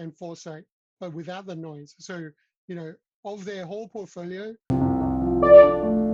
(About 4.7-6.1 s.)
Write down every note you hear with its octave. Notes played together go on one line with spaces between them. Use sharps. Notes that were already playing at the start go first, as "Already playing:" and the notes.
Already playing: C2 C3 F3
C2
C2
F3
A4 D5
D4
A3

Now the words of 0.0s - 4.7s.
and foresight, but without the noise. So, you know, of their whole portfolio,